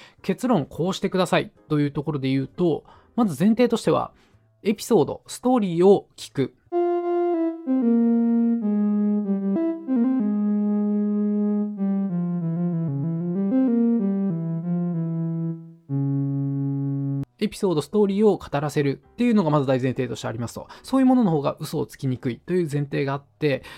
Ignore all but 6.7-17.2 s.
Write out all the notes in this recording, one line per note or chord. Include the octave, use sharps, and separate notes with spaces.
F4
F4
E4
C4
A#3
G#3
G3
G3
E4
C4
A#3
C4
G#3
G3
F3
E3
F3
E3
C#3
E3
F3
G3
C4
A#3
G3
E3
F3
E3
C#3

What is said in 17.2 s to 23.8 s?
エピソード、ストーリーを語らせるっていうのがまず大前提としてありますと。そういうものの方が嘘をつきにくいという前提があって、